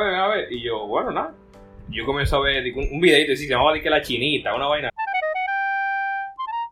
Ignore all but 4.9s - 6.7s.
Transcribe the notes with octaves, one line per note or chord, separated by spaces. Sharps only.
A5
G5
F#5
D#5
F#5
G5
C6
A5
A#5